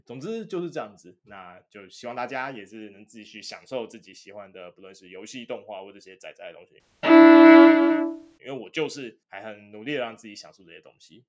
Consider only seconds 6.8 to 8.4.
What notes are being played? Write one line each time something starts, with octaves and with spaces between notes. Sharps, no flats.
D4 E4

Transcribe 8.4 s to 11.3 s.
因为我就是还很努力的让自己享受这些东西。